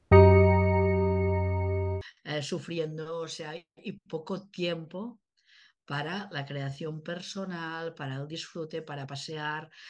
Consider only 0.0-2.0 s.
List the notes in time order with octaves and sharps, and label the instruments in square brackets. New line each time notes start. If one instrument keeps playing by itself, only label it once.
[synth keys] F#2 G4 D#5 A#5 C#7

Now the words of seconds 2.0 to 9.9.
eh, sufriendo, o sea, y poco tiempo para la creación personal, para el disfrute, para pasear,